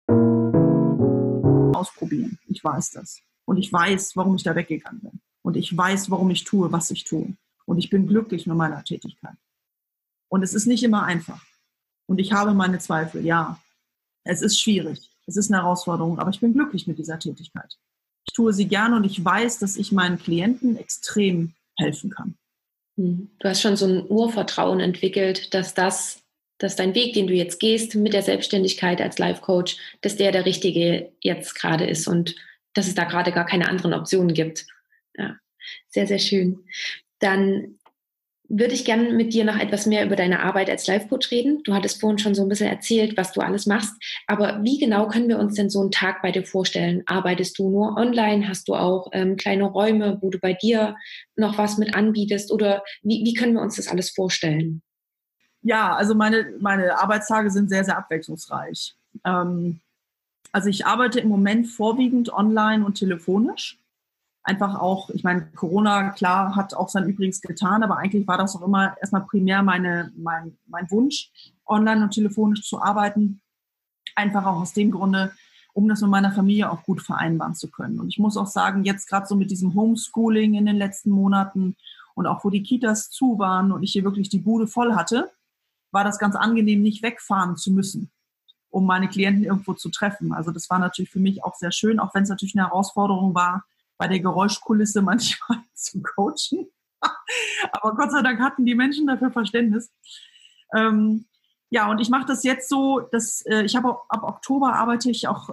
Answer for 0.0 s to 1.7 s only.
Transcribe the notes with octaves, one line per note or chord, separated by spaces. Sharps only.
A#2 A#3 E4 A#4
C#3 E3 A#3 E4 B4
B2 G#3 C#4 G#4
C#2 C#3 G#3 D#4 F#4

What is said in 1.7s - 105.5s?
ausprobieren. Ich weiß das. Und ich weiß, warum ich da weggegangen bin. Und ich weiß, warum ich tue, was ich tue. Und ich bin glücklich mit meiner Tätigkeit. Und es ist nicht immer einfach. Und ich habe meine Zweifel, ja. Es ist schwierig. Es ist eine Herausforderung, aber ich bin glücklich mit dieser Tätigkeit. Ich tue sie gerne und ich weiß, dass ich meinen Klienten extrem helfen kann. Hm. Du hast schon so ein Urvertrauen entwickelt, dass das, dass dein Weg, den du jetzt gehst mit der Selbstständigkeit als Life Coach, dass der der richtige jetzt gerade ist und dass es da gerade gar keine anderen Optionen gibt. Ja, sehr, sehr schön. Dann würde ich gerne mit dir noch etwas mehr über deine Arbeit als Life Coach reden. Du hattest vorhin schon so ein bisschen erzählt, was du alles machst. Aber wie genau können wir uns denn so einen Tag bei dir vorstellen? Arbeitest du nur online? Hast du auch ähm, kleine Räume, wo du bei dir noch was mit anbietest? Oder wie, wie können wir uns das alles vorstellen? Ja, also meine, meine Arbeitstage sind sehr, sehr abwechslungsreich. Ähm, also ich arbeite im Moment vorwiegend online und telefonisch einfach auch, ich meine, Corona, klar, hat auch sein Übriges getan, aber eigentlich war das auch immer erstmal primär meine, mein, mein Wunsch, online und telefonisch zu arbeiten. Einfach auch aus dem Grunde, um das mit meiner Familie auch gut vereinbaren zu können. Und ich muss auch sagen, jetzt gerade so mit diesem Homeschooling in den letzten Monaten und auch wo die Kitas zu waren und ich hier wirklich die Bude voll hatte, war das ganz angenehm, nicht wegfahren zu müssen, um meine Klienten irgendwo zu treffen. Also das war natürlich für mich auch sehr schön, auch wenn es natürlich eine Herausforderung war, bei der Geräuschkulisse manchmal zu coachen. Aber Gott sei Dank hatten die Menschen dafür Verständnis. Ähm, ja, und ich mache das jetzt so, dass äh, ich habe ab Oktober arbeite ich auch